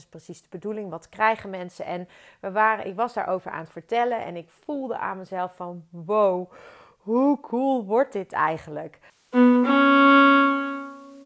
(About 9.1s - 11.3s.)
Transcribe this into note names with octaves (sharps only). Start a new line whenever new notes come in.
B3
C#4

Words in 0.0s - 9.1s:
precies de bedoeling, wat krijgen mensen? En we waren, ik was daarover aan het vertellen en ik voelde aan mezelf van, wow, hoe cool wordt dit eigenlijk?